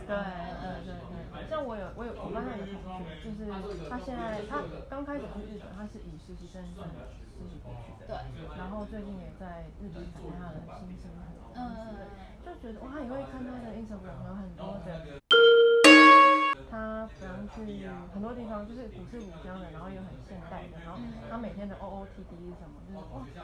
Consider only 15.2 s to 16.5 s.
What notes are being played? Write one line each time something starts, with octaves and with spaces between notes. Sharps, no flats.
A#4 F6 G7
D#4 C#5